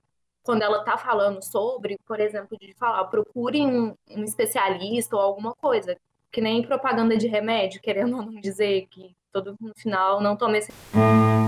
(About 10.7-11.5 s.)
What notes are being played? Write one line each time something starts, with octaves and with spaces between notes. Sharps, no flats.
A2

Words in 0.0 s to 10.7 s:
quando ela está falando sobre, por exemplo, de falar, procure um, um, especialista ou alguma coisa, que nem propaganda de remédio, querendo não dizer que todo no final não tome esse